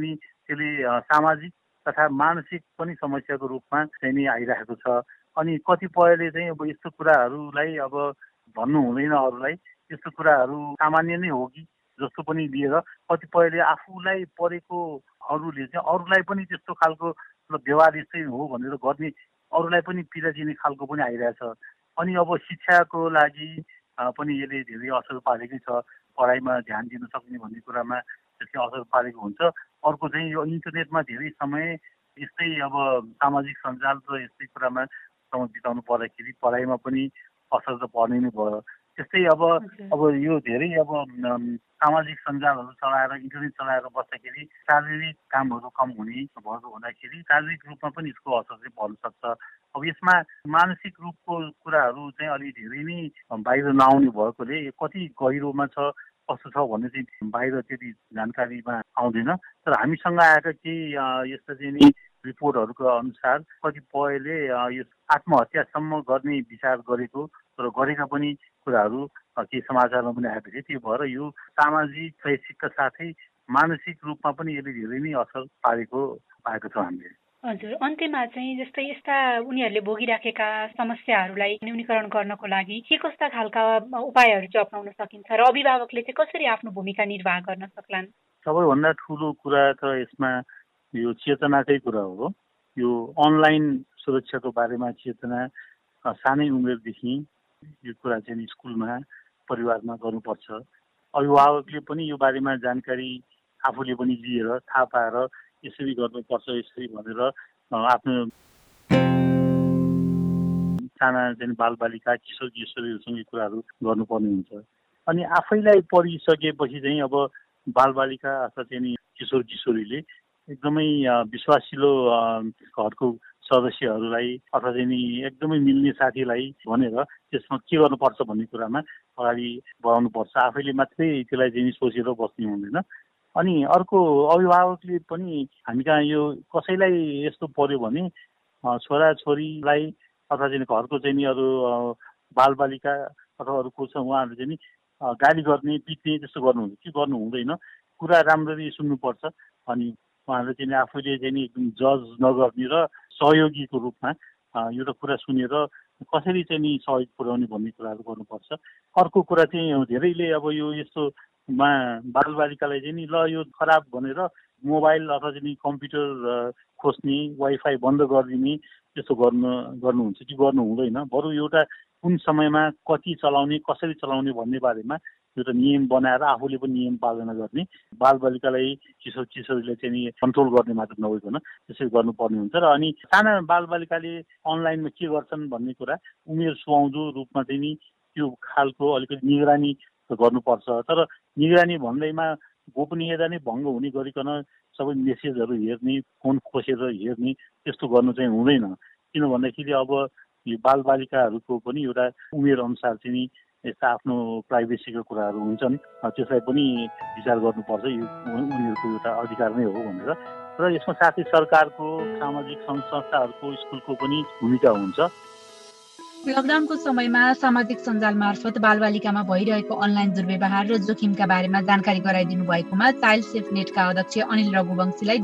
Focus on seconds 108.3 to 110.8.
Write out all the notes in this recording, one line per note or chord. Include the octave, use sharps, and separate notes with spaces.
F2 C3 C4